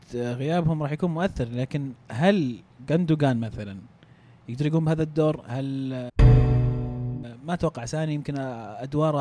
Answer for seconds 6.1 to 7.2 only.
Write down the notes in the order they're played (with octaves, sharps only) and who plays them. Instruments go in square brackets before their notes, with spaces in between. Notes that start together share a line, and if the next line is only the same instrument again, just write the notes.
[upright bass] B2 D3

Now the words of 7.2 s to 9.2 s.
ما أتوقع ساني يمكن أدواره